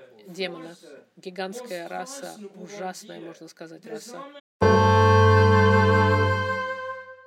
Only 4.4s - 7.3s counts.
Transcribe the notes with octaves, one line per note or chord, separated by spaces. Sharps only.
G2 A3 C5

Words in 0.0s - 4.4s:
демона. Гигантская раса, ужасная, можно сказать, раса